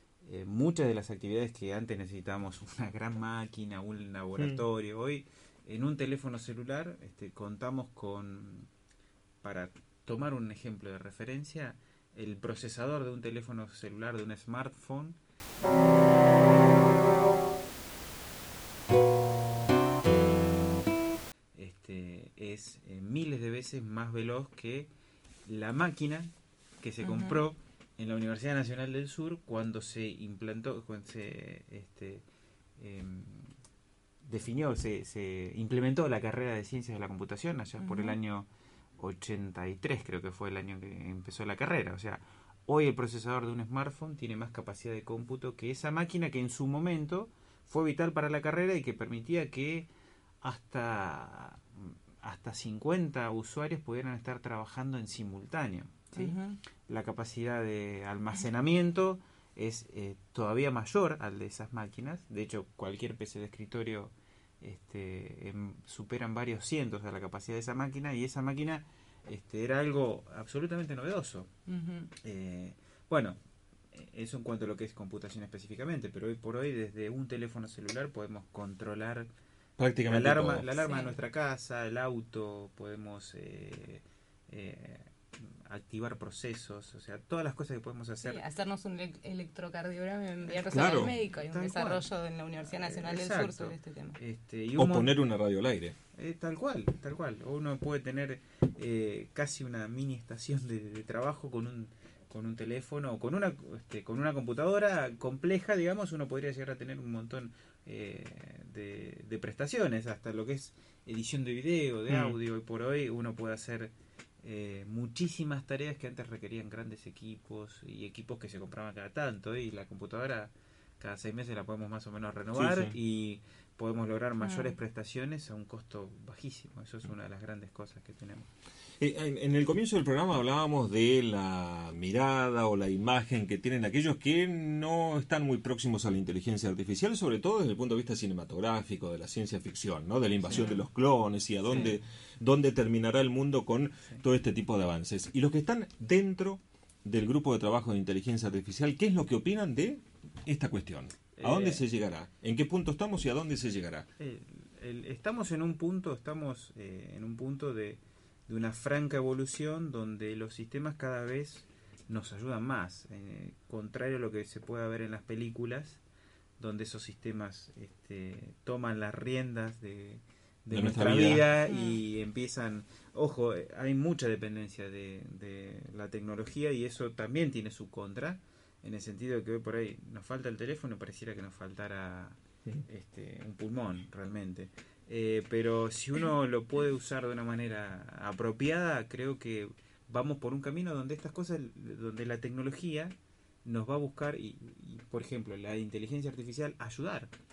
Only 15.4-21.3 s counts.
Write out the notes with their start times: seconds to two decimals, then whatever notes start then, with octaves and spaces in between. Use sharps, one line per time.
15.64 C3 E3 F#3 G3
18.89 A#2 F#4 B4
19.69 C3 C4 D4 F#4 G#5
20.04 F2 E3 F#3
20.87 E4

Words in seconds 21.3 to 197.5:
este, es eh, miles de veces más veloz que la máquina que se compró en la Universidad Nacional del Sur cuando se implantó, cuando se este, em, definió, se, se, implementó la carrera de ciencias de la computación allá por el año 83, creo que fue el año que empezó la carrera. O sea, hoy el procesador de un smartphone tiene más capacidad de cómputo que esa máquina que en su momento fue vital para la carrera y que permitía que hasta, hasta 50 usuarios pudieran estar trabajando en simultáneo. La capacidad de almacenamiento es eh, todavía mayor al de esas máquinas. De hecho, cualquier PC de escritorio este, em, superan varios cientos de la capacidad de esa máquina y esa máquina este, era algo absolutamente novedoso. Eh, bueno, eso en cuanto a lo que es computación específicamente, pero hoy por hoy desde un teléfono celular podemos controlar prácticamente la alarma, la alarma de nuestra casa, el auto, podemos eh, eh, activar procesos, o sea, todas las cosas que podemos hacer. Sí, hacernos un ele- electrocardiograma y enviarlo Claro. al médico. Hay un desarrollo cual. en la Universidad Nacional del. Sur sobre este tema. Este, y O poner una radio al aire. Eh, tal cual, tal cual. Uno puede tener eh, casi una mini estación de, de trabajo con un con un teléfono o con una este, con una computadora compleja, digamos, uno podría llegar a tener un montón eh, de, de prestaciones, hasta lo que es edición de video, de Mm. audio, y por hoy uno puede hacer eh, muchísimas tareas que antes requerían grandes equipos y equipos que se compraban cada tanto, ¿eh? y la computadora cada seis meses la podemos más o menos renovar Sí, y podemos lograr mayores Ah. prestaciones a un costo bajísimo. Eso es una de las grandes cosas que tenemos. Eh, en, el comienzo del programa hablábamos de la mirada o la imagen que tienen aquellos que no están muy próximos a la inteligencia artificial, sobre todo desde el punto de vista cinematográfico, de la ciencia ficción, ¿no? de la invasión Sí. de los clones y a dónde, dónde terminará el mundo con todo este tipo de avances. Y los que están dentro del grupo de trabajo de inteligencia artificial, ¿qué es lo que opinan de esta cuestión? ¿A dónde Eh, se llegará? ¿En qué punto estamos y a dónde se llegará? El- el- estamos en un punto, estamos eh, en un punto de, de una franca evolución donde los sistemas cada vez nos ayudan más, eh, contrario a lo que se puede ver en las películas, donde esos sistemas este, toman las riendas de, de De nuestra, nuestra vida, vida. y empiezan, ojo, hay mucha dependencia de, de la tecnología y eso también tiene su contra, en el sentido de que hoy por ahí nos falta el teléfono, pareciera que nos faltara este, un pulmón realmente. Eh, pero si uno lo puede usar de una manera apropiada, creo que vamos por un camino donde estas cosas, donde la tecnología nos va a buscar y, y, por ejemplo, la inteligencia artificial ayudar